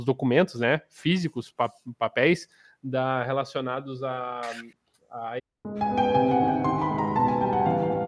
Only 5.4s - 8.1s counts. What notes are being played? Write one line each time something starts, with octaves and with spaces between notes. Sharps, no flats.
G#3
G#5
B3
G5
C3 G#5
F#5
D#3
G5
D#3 C6
B5
G#3
A#5
B2 A5
G#5
G3 G5
F#5
E3 F5
F5
G3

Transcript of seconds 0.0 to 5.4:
documentos, né, físicos, pa, papéis da relacionados a, a